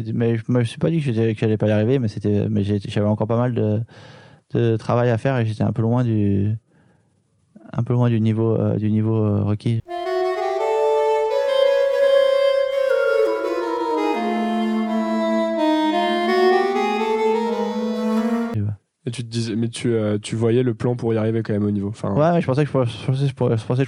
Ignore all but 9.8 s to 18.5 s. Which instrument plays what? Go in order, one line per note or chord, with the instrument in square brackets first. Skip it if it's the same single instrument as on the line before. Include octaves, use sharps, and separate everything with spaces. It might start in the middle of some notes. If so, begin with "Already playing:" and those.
[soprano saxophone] F4 [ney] E5
[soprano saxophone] F#4
F#4
G#4
G4
[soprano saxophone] A4 [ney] D5
[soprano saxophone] B4 [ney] C#5
[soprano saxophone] C5
B4
B4
C5
[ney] C5 [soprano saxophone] C#5
[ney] A#4
A4
E4
[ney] F4 F#4 [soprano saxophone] B4
[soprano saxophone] A#4
[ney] E4
[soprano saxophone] A#4
[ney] D#4
[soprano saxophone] G#4
[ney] A3 [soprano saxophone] F4
[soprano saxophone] E4
D#4
[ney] G#3
[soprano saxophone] F4
[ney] A3
A3
[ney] A#3 [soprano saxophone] F#4
[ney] B3 [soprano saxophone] G4
[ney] A3 [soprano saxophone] G#4
[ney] A#3 [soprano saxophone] A4
[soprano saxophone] A4
[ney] A3
[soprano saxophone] A#4
[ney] G#3
[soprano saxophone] B4
[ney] A3
A3
A#3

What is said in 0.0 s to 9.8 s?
Mais je me suis pas dit que j'allais pas y arriver, mais c'était, mais j'avais encore pas mal de de travail à faire et j'étais un peu loin du un peu loin du niveau euh, du niveau euh, requis.